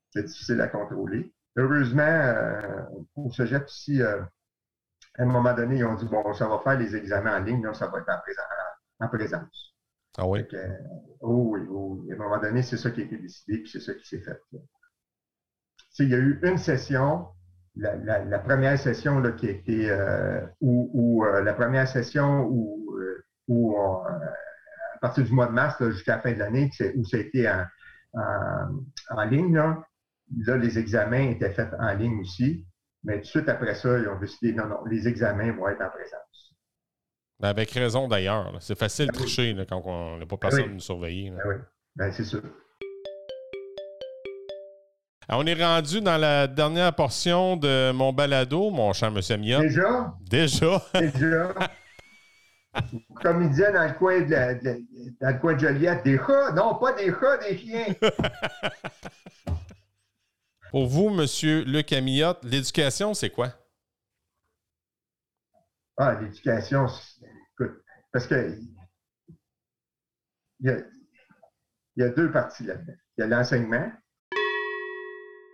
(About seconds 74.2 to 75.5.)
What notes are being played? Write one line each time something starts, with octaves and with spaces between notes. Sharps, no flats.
F#4 G#4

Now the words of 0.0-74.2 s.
difficile à contrôler. Heureusement, euh, au sujet ici, euh, à un moment donné, ils ont dit, bon, ça va faire les examens en ligne, non, ça va être en présence. Ah oui? oh, oui, oui. À un moment donné, c'est ça qui a été décidé, puis c'est ça qui s'est fait. Il y a eu une session, la, la, première session là, qui a été, euh, où, euh, la première session où, euh, où à partir du mois de mars jusqu'à la fin de l'année, où ça a été en, en, ligne, là, là, les examens étaient faits en ligne aussi. Mais tout de suite après ça, ils ont décidé, non, non, les examens vont être en présence. Ben, avec raison d'ailleurs. C'est facile de ben tricher quand on n'a pas ben personne à nous surveiller. Oui, ben, c'est sûr. on est rendu dans la dernière portion de mon balado, mon cher monsieur Mia. Déjà? Déjà. Déjà. Comme il disait dans le coin de, dans le coin de Joliette, des chats. Non, pas des chats, des chiens. Pour vous, monsieur Luc Amillotte, l'éducation, c'est quoi? Ah, l'éducation, écoute, parce que il y a, il y a deux parties là-dedans. Il y a l'enseignement,